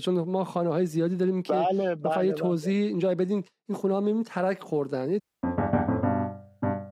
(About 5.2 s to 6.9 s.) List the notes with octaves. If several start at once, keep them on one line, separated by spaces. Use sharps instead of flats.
F2
E2 G2
E2 G2
F2 A2
G2 B2
G2 B2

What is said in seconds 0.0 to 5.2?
چون ما خانه های زیادی داریم که بله بله یه بله. توضیح اینجا بدین. این خونه ها می‌بینید ترک خوردن. یه